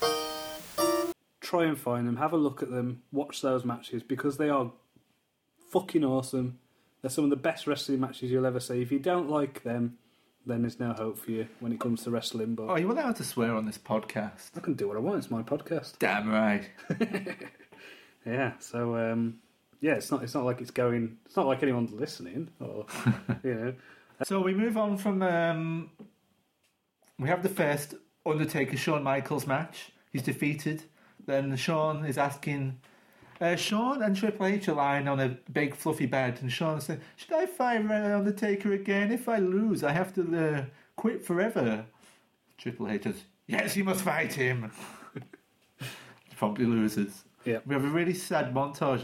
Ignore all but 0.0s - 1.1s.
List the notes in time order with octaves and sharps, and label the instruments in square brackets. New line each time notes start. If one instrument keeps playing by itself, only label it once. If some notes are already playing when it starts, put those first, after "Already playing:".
[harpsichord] D#4 G5 [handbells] A#4 F5 C#6
[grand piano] E4 F4 [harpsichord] D5 A#5